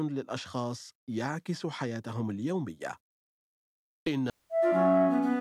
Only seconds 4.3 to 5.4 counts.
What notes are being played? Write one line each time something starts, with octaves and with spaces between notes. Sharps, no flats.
E5
D4 F4 D5
F#3 C#4
B3
B3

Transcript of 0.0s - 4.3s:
للأشخاص يعكس حياتهم اليومية. إن